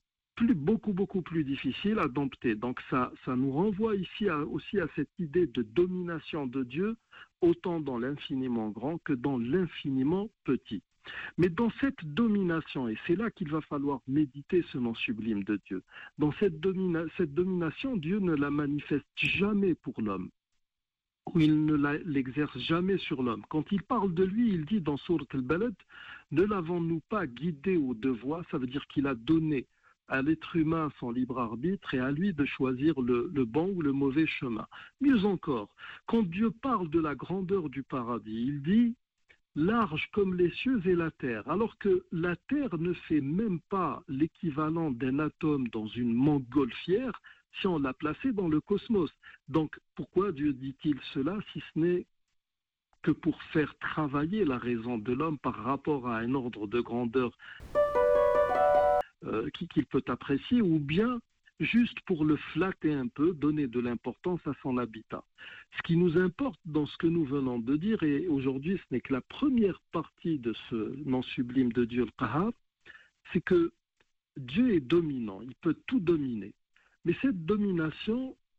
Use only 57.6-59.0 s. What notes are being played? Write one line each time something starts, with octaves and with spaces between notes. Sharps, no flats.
D5
B4
C#5
D5
F#5
E5
F#5